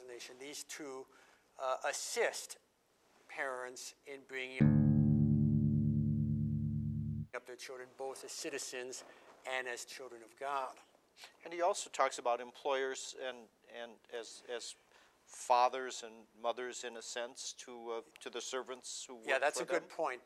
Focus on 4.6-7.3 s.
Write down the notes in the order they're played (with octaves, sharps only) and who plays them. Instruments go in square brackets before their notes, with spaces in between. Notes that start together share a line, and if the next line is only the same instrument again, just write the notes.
[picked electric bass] G#1 D2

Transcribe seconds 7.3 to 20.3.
up their children, both as citizens and as children of God. And he also talks about employers and, and as, as fathers and mothers, in a sense, to, uh, to the servants who Yeah, that's a them. good point